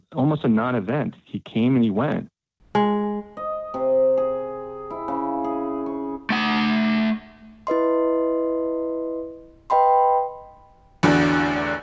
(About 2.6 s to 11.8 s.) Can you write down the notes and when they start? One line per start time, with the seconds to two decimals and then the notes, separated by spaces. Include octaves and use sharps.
2.75 G#3
3.37 D#5
3.74 C3
4.17 G#4
4.90 E4
5.08 C#3
5.44 G#4
5.86 C#6
6.30 A3 F#5
7.67 E4 B4 D#5 C6
9.70 B4 D#5 G5 B5 C6
11.03 A1 E2 D3 F#4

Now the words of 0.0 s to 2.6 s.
almost a non-event. He came and he went,